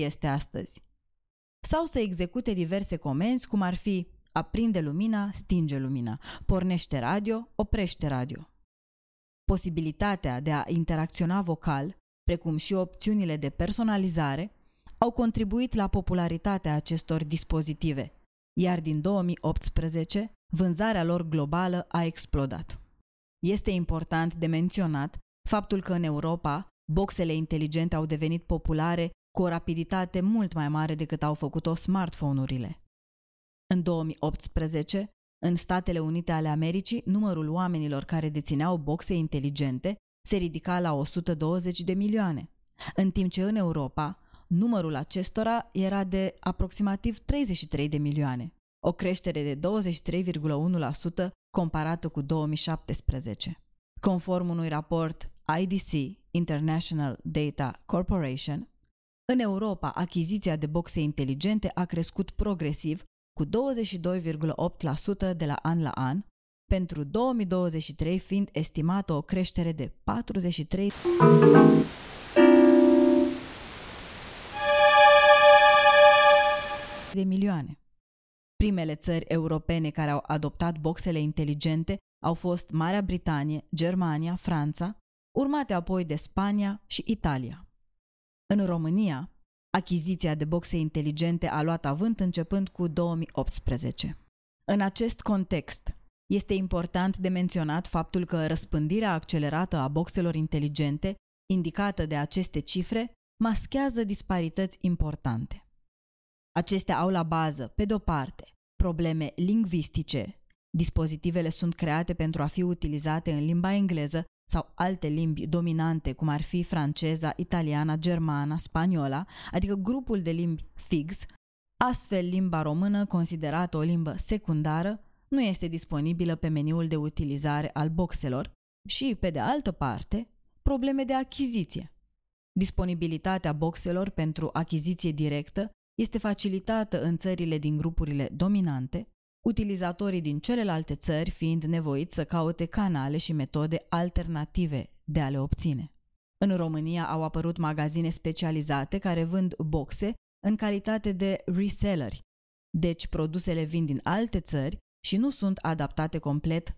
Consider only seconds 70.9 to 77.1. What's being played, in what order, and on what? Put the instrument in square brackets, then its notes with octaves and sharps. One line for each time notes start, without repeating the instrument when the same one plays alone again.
[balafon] F4
D#3 E3 A#3 G#4
D4 G4 G#4 A#4
E3 A3 C4 F4 G#5 C#6
[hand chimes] C4 D4 E4 F4 D5
[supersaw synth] D5 G#5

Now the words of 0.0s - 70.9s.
este astăzi? Sau să execute diverse comenzi cum ar fi aprinde lumina, stinge lumina, pornește radio, oprește radio. Posibilitatea de a interacționa vocal, precum și opțiunile de personalizare, au contribuit la popularitatea acestor dispozitive, iar din 2018 vânzarea lor globală a explodat. Este important de menționat faptul că în Europa boxele inteligente au devenit populare cu o rapiditate mult mai mare decât au făcut-o smartphone-urile. În 2018, în Statele Unite ale Americii, numărul oamenilor care dețineau boxe inteligente se ridica la 120 de milioane, în timp ce în Europa numărul acestora era de aproximativ 33 de milioane, o creștere de 23,1% comparată cu 2017. Conform unui raport IDC, International Data Corporation, în Europa, achiziția de boxe inteligente a crescut progresiv cu 22,8% de la an la an, pentru 2023 fiind estimată o creștere de 43